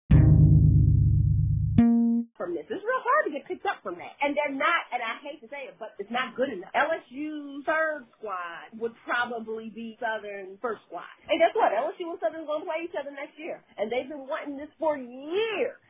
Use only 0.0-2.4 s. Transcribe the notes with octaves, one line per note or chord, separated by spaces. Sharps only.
G#1 D2 C3 D#3
A#3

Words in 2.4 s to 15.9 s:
from this. It's real hard to get picked up from that. And they're not, and I hate to say it, but it's not good enough. LSU's third squad would probably be Southern first squad. And guess what? LSU and Southern are going to play each other next year. And they've been wanting this for years